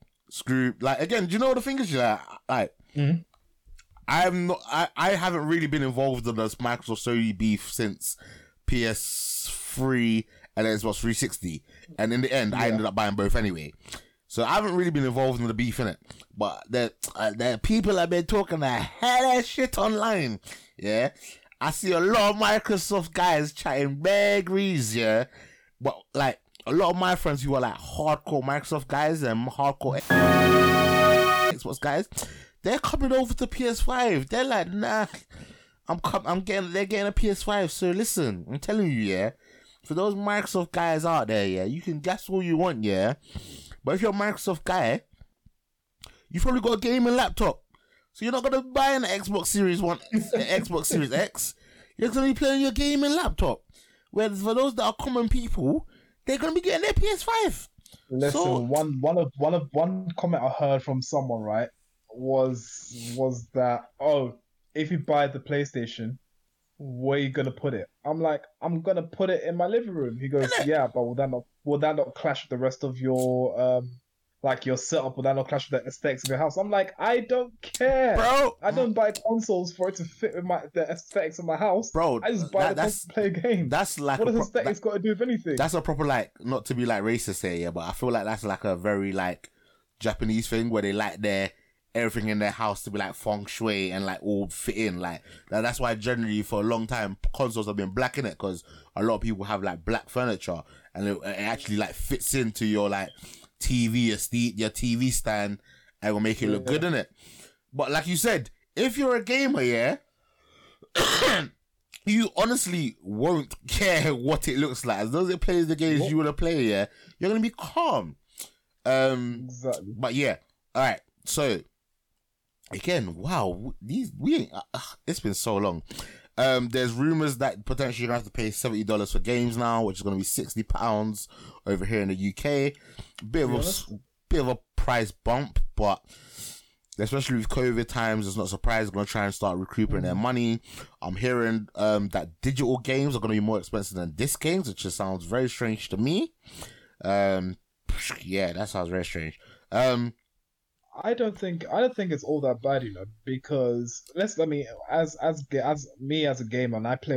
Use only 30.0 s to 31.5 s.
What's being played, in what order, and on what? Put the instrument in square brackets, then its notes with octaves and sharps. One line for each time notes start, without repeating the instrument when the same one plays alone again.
[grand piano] F#1 F2 G#6 [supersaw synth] F#4 D#5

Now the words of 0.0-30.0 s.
screw, like again, do you know what the thing is? Like, like mm-hmm. I'm not. I, I haven't really been involved in this Microsoft Sony beef since PS3 and Xbox 360, and in the end, I ended up buying both anyway. So I haven't really been involved in the beef in it, but the uh, the people have been talking a hell of shit online. Yeah, I see a lot of Microsoft guys chatting big reason, yeah, but like a lot of my friends who are like hardcore Microsoft guys and hardcore